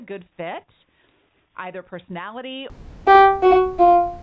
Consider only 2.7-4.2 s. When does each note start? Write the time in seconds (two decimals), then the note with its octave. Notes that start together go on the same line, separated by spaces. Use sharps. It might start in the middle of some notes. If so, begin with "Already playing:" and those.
3.07 G4
3.43 F#4
3.79 F4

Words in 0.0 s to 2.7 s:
good fit, either personality